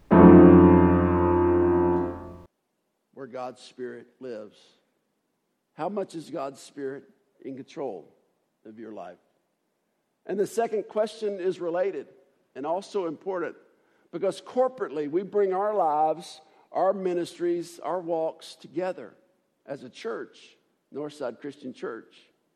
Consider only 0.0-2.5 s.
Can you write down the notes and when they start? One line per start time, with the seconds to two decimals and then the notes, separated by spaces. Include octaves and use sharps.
0.11 F2 F#3 A3 C4 C#4 D#4